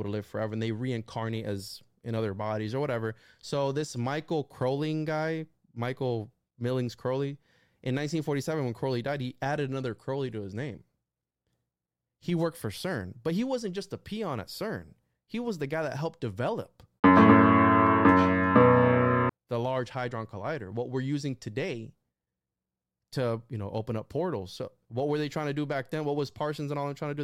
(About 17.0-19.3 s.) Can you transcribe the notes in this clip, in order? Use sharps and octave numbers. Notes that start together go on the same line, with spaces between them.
F#2
A2
F#2
F#2
B2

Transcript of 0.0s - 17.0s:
to live forever and they reincarnate as in other bodies or whatever. So this Michael Crowley guy, Michael Millings Crowley, in 1947 when Crowley died, he added another Crowley to his name. He worked for CERN, but he wasn't just a peon at CERN. He was the guy that helped develop